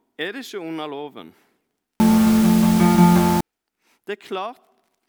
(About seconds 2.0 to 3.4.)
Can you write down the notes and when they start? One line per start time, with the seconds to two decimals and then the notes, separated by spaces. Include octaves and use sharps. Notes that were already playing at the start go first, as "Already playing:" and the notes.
Already playing: F2 A3
2.09 F3
2.27 F3
2.44 F2
2.62 F2
2.80 F3
2.98 F3
3.15 F2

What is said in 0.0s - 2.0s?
er det ikke under loven.